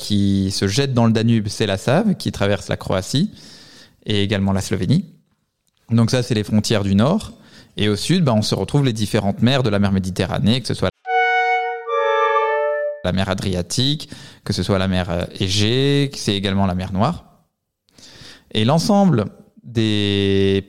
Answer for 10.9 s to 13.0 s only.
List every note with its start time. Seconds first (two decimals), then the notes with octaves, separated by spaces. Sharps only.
11.08 A#4 F#5
11.87 A4 A#4 C#5 D6
12.39 D5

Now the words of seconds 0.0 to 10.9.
qui se jette dans le Danube, c'est la Save, qui traverse la Croatie et également la Slovénie. Donc ça, c'est les frontières du nord. Et au sud, bah, on se retrouve les différentes mers de la mer Méditerranée, que ce soit